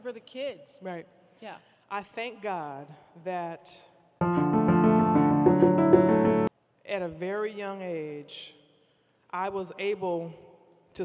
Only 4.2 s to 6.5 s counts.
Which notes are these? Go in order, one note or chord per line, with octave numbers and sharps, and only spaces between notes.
F3
D3
A3
F3
A3
A3
D3
D3
F#3
F#3
E4
F#3
A3
A3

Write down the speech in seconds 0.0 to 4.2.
for the kids. Right. Yeah. I thank God that